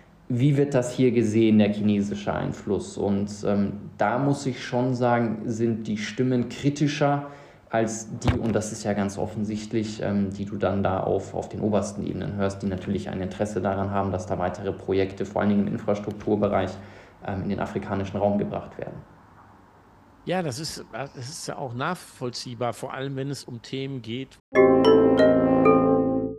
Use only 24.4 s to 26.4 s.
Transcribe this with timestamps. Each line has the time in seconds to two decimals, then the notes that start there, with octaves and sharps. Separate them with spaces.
24.55 A1 E2 C4 F#4 G4 D#5
24.85 D#4 A4 B5
25.18 A#4 D#5
25.65 A4